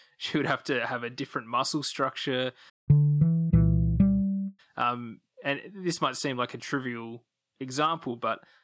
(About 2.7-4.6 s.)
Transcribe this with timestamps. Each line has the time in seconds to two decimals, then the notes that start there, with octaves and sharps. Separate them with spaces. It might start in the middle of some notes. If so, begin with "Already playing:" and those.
2.90 D3
3.21 E3
3.53 C2 A#2 E3
4.00 G3